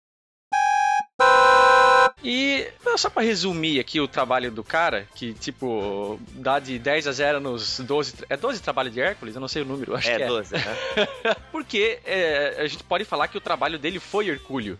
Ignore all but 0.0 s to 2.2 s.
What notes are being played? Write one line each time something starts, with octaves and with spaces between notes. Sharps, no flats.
G5 G#5
B4 C5 G5 E6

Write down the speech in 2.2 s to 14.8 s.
E só pra resumir aqui o trabalho do cara, que tipo, dá de 10 a 0 nos 12. É 12 trabalho de Hércules? Eu não sei o número, acho é, que é. 12, né? Porque é, a gente pode falar que o trabalho dele foi Hercúleo.